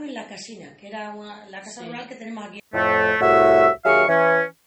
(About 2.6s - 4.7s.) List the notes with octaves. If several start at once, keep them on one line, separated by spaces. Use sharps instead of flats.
F2 A2 A3
C2 A2 F#4 E5
D#2 F#3 G#4 E5 F5 C#6
E3 C#4